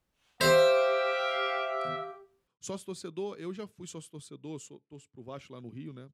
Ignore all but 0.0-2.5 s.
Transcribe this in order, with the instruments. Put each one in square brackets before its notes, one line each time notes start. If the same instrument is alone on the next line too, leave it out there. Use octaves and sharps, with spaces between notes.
[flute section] G4 [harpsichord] C5 [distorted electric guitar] E5 [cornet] F5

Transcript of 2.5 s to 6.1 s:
Sócio torcedor, eu já fui sócio torcedor, sou, torço pro Vasco lá no Rio, né?